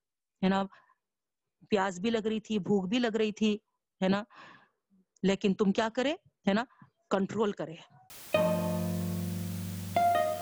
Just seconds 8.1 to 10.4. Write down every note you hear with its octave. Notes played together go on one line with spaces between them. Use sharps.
G2 F3 A3 D#5
F5
D#5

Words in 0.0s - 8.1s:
ہے نا پیاز بھی لگ رہی تھی، بھوک بھی لگ رہی تھی، ہے نا، لیکن تم کیا کرے، ہے نا، کنٹرول کرے۔